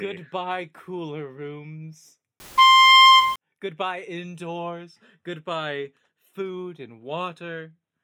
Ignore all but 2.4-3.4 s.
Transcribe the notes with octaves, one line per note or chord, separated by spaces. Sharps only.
C6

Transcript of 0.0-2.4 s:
goodbye, cooler rooms.